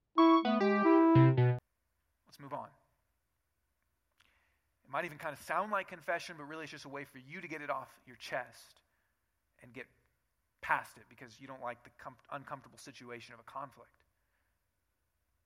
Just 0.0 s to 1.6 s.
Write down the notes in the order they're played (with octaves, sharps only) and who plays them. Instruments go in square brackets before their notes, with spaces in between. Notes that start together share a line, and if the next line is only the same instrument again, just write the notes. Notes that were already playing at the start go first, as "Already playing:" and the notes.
[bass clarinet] E4 [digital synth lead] C#6
[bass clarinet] A3 [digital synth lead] B3
[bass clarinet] G#3 [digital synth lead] G4
[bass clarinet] E4
[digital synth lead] C3
B2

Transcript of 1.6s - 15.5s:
Let's move on. It might even kind of sound like confession, but really it's just a way for you to get it off your chest and get past it because you don't like the com- uncomfortable situation of a conflict.